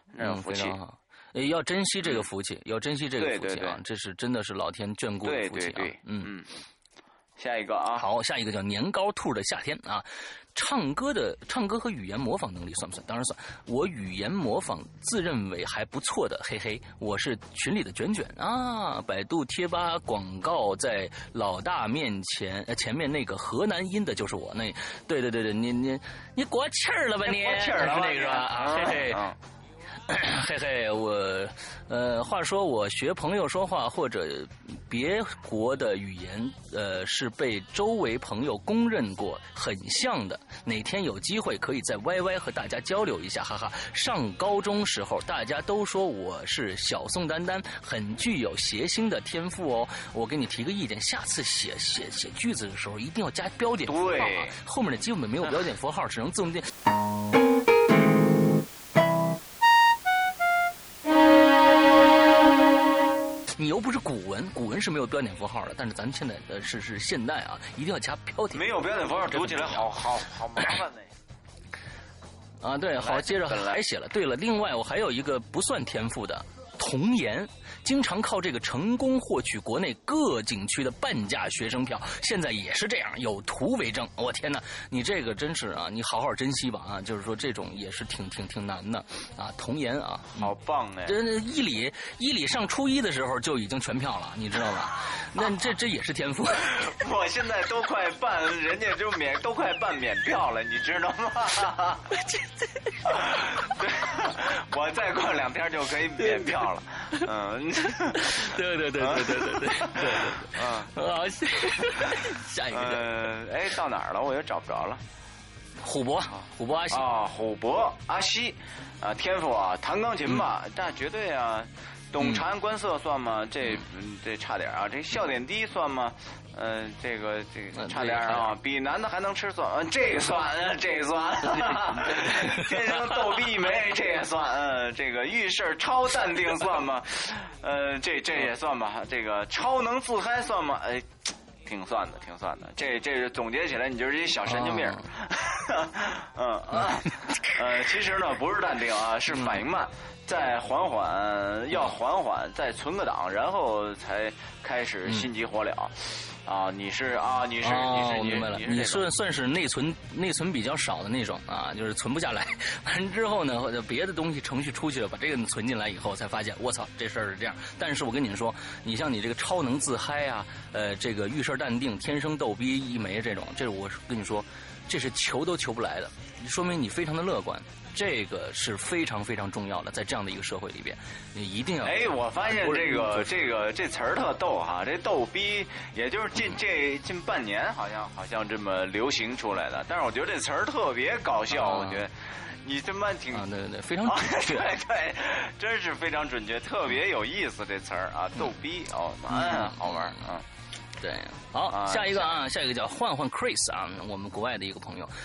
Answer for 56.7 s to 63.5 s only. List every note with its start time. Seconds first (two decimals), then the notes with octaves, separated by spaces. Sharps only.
56.86 G#2 A#5
57.33 B3 C4 A#4 C#5 G#5
57.68 G#4 A#4
57.89 A#2 D#3 E3 G#3 A3 C4
58.95 C2 E3 E5 B5
59.62 A#5
60.06 F#5
60.40 F5
61.08 C#4 D#4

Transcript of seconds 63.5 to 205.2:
你又不是古文，古文是没有标点符号的，但是咱现在的是是现代啊，一定要加标点。没有标点符号读起来好好好麻烦呢。啊，对，好，接着还写了。对了，另外我还有一个不算天赋的童颜。经常靠这个成功获取国内各景区的半价学生票，现在也是这样，有图为证。我天哪，你这个真是啊，你好好珍惜吧啊！就是说这种也是挺挺挺难的啊。童颜啊，好棒哎！这一里一里上初一的时候就已经全票了，你知道吧？那这这也是天赋。我现在都快办，人家就免都快办免票了，你知道吗？对，我再过两天就可以免票了。嗯。对对对对对对对对对，啊， 好，下一个，呃，哎，到哪儿了？我又找不着了。虎博，虎博阿西啊，虎博阿西，啊，天赋啊，弹钢琴吧，但绝对啊。懂察言观色算吗？这这差点啊！这笑点低算吗？嗯，这个这个差点啊！比男的还能吃蒜，嗯，这算，这算。天生逗逼一枚，这也算。嗯，这个遇事超淡定算吗？呃，这这也算吧。这个超能自嗨算吗？哎，挺算的，挺算的。这这总结起来，你就是一小神经病。嗯啊，呃，其实呢，不是淡定啊，是反应慢。再缓缓，要缓缓，再存个档，然后才开始心急火燎。啊，你是啊，你是你是明白了，你算算是内存内存比较少的那种啊，就是存不下来。完之后呢，或者别的东西程序出去了，把这个存进来以后，才发现我操，这事儿是这样。但是我跟你们说，你像你这个超能自嗨啊，呃，这个遇事淡定、天生逗逼一枚这种，这我跟你说，这是求都求不来的，说明你非常的乐观。这个是非常非常重要的，在这样的一个社会里边，你一定要。哎，我发现这个这个这词儿特逗哈，这逗逼，也就是近这近半年，好像好像这么流行出来的。但是我觉得这词儿特别搞笑，我觉得你这么挺对对对，非常 准确，对对，真是非常准确，特别有意思这词儿啊，逗逼哦，嗯，好玩啊。对，好，下一个啊，下一个叫换换 Chris 啊，我们国外的一个朋友，